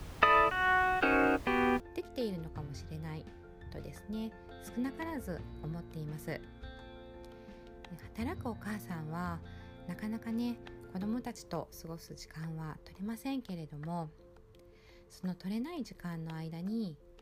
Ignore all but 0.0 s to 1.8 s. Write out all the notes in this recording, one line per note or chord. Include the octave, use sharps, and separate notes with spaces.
E4 A4 D5 B5 D#6
F#4
C#4 D#4 F#4 A#4 C5
B3 F#4 G4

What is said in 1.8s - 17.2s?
できているのかもしれないとですね少なからず思っています。働くお母さんはなかなかね子どもたちと過ごす時間は取れませんけれどもその取れない時間の間に